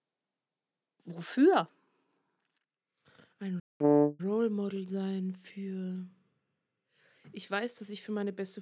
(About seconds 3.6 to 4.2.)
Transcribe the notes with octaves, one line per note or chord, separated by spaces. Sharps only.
D3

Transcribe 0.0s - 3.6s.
wofür? Ein